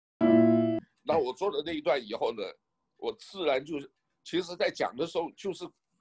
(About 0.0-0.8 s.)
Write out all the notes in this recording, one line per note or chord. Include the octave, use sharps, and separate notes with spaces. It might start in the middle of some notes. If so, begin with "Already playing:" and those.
A#2 E4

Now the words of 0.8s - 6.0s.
那我做了那一段以后呢？我自然就是，其实，在讲的时候就是